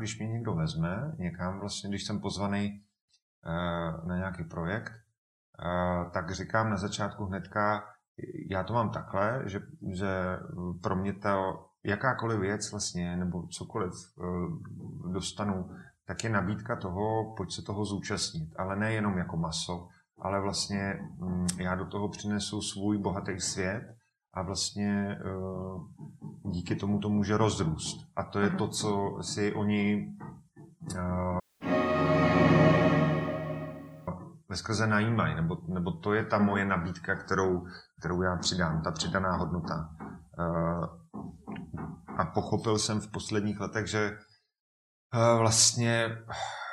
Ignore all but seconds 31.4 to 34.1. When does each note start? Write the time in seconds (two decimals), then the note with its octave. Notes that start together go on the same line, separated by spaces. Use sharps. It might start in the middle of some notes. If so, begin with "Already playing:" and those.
31.64 F2 A#2 D#3 C#4 F#4 D#5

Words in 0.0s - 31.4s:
když mě někdo vezme někam, vlastně když jsem pozvaný uh, na nějaký projekt, uh, tak říkám na začátku hnedka, já to mám takhle, že, že pro mě to jakákoliv věc vlastně, nebo cokoliv uh, dostanu, tak je nabídka toho, pojď se toho zúčastnit. Ale nejenom jako maso, ale vlastně mm, já do toho přinesu svůj bohatý svět a vlastně e, díky tomu to může rozrůst. A to je to, co si oni e,